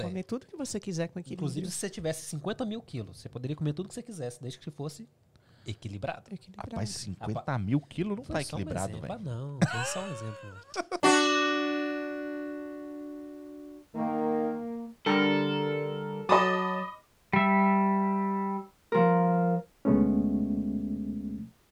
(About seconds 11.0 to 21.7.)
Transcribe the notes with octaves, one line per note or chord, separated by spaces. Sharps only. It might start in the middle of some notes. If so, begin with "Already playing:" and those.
D4 F#4
D#3 A#3
D3 G3 A4 A#4
F#3 D#5 A5 B5 D6 D#6
G3 E5
F3 A#4
D2 B2 G#3 A3 B3 C#4